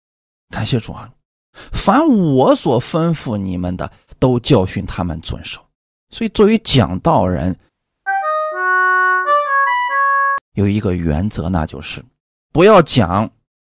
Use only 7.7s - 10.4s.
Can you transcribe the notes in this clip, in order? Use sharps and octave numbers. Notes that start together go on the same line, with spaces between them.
G5
D#5
F#4
D5
C#5
B5
C#5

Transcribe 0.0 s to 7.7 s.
感谢主啊！凡我所吩咐你们的，都教训他们遵守。所以，作为讲道人，